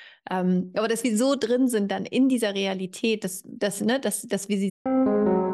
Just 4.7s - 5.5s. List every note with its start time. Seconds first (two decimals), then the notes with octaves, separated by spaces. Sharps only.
4.86 C4
5.06 G#3
5.26 F#3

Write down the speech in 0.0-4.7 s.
Ähm, aber dass wir so drin sind dann in dieser Realität, dass, dass, ne, dass, dass wir sie